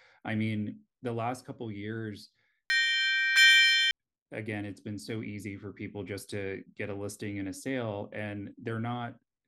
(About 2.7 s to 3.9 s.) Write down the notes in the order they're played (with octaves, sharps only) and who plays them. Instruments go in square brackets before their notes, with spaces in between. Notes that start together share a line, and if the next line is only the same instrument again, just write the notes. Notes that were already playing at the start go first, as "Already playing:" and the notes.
Already playing: [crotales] G6 A#6 D7 G7
G6 A#6 D7 G7